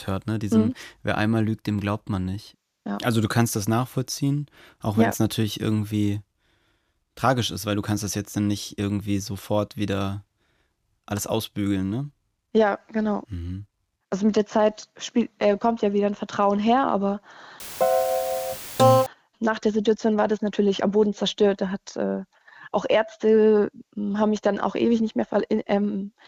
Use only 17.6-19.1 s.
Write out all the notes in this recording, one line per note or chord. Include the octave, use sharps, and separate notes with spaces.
C5 E5 F#5
A#2 C4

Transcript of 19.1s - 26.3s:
nach der Situation war das natürlich am Boden zerstört. Da hat äh, auch Ärzte mh, haben mich dann auch ewig nicht mehr in, ähm,